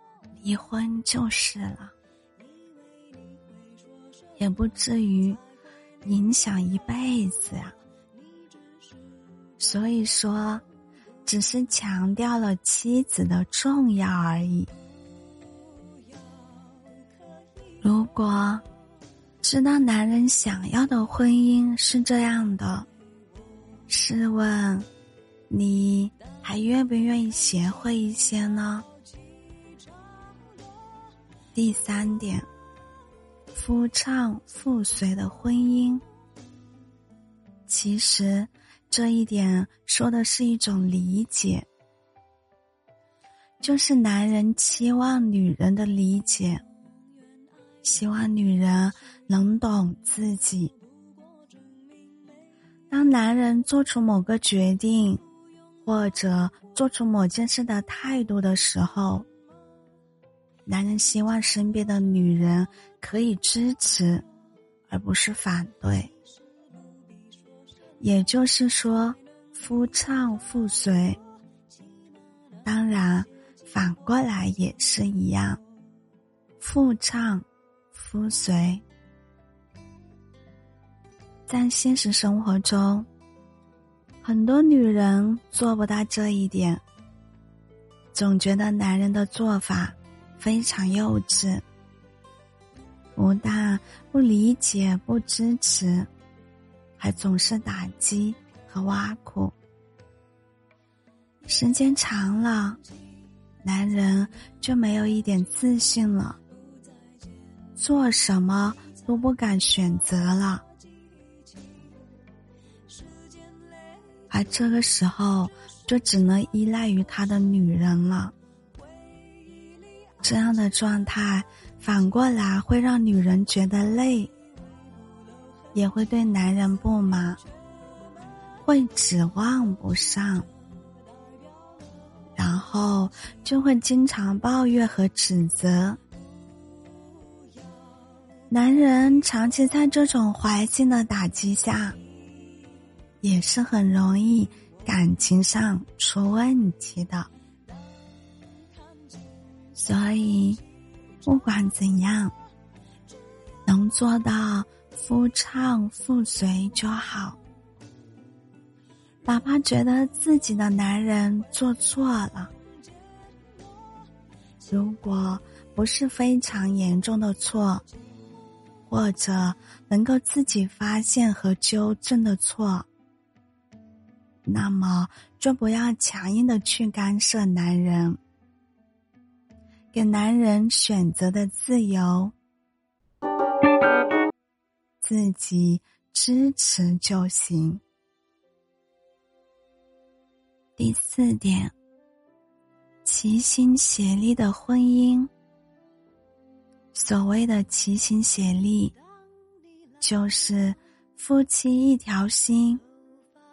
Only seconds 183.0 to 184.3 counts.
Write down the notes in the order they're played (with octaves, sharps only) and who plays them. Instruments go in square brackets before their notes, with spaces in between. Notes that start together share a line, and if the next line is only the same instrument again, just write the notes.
[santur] D4 G4 D5
C#4 G4 A#4
[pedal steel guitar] D4 D5 A5
[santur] G#3 D4 F#5 [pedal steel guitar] B3 F6 G6
[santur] D#4 G#4 A#5 [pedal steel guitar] F#4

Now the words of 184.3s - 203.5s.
自己支持就行。第四点，齐心协力的婚姻。所谓的齐心协力，就是夫妻一条心，